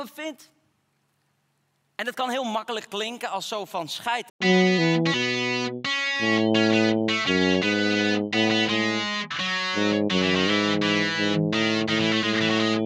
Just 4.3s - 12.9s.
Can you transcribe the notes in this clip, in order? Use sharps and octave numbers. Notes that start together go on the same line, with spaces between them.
F#3 B3
E3
C#4
B2 B3
C#4
A2
C#4
B3
A3
F#2 C#4
G#2 B3
A2 B3
B3
A2 G#3
F#3
G#2
F#2 F#3
E3
D#3
G#2 E3
E3
G#2
A2 D#3
A2 D#3
E3
A3
A2 G#3
E3
F#3
G#3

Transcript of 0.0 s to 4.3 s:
me vindt. En dat kan heel makkelijk klinken als zo van scheid